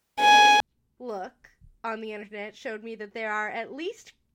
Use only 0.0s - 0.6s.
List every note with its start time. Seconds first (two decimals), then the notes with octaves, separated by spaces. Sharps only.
0.20 G#5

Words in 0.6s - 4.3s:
look on the internet showed me that there are at least